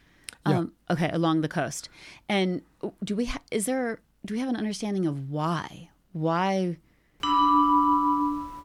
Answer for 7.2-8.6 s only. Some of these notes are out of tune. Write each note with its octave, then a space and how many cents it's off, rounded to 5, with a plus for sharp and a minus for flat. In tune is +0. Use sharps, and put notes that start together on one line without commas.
D4 +0 B5 +0 E6 +0